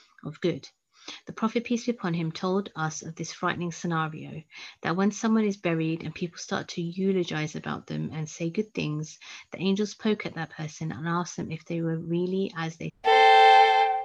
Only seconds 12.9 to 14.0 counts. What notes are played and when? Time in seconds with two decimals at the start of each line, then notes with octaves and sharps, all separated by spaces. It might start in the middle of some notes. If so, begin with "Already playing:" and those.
13.05 A4 C5 G5